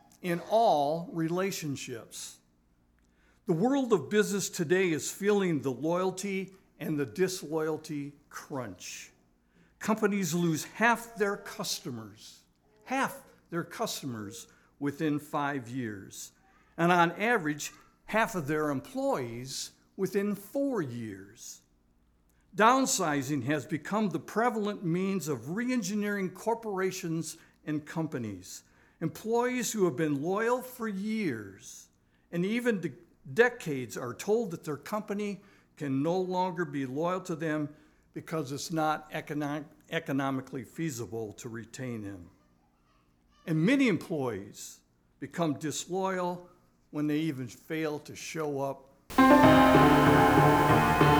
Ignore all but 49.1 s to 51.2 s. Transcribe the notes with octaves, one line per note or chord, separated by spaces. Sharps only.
C4
D4
D2 C4 D#4
D3
D2
D3
D#2
D3